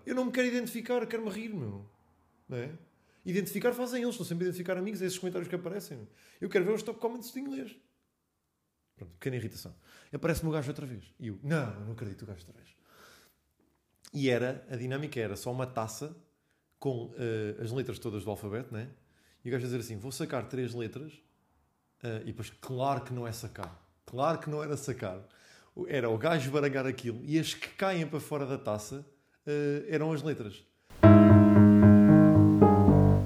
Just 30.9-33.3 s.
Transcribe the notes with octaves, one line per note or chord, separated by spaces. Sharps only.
G#2 E4
G#2
G#2
G#2
D#3
G#2
G2 G#4
G1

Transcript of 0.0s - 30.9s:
Eu não me quero identificar, quero-me rir, meu. Não é? Identificar fazem eles, estão sempre a identificar amigos, é esses comentários que aparecem. Meu. Eu quero ver os top comments de inglês. Pronto, pequena irritação. Aparece-me o gajo outra vez. E eu, não, não acredito o gajo outra vez. E era, a dinâmica era só uma taça com uh, as letras todas do alfabeto, né? E o gajo a dizer assim: vou sacar três letras, uh, e depois, claro que não é sacar. Claro que não era sacar. Era o gajo baralhar aquilo e as que caem para fora da taça uh, eram as letras.